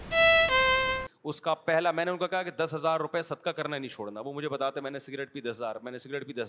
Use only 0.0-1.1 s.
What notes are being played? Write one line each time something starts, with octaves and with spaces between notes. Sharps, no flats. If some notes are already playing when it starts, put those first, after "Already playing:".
E5
C5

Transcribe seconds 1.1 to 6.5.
اس کا پہلا میں نے ان کا کہا کہ دس ہزار روپئے صدقہ کرنا نہیں چھوڑنا وہ مجھے بتاتے میں نے سگریٹ پی دس ہزار میں نے سگریٹ پی دس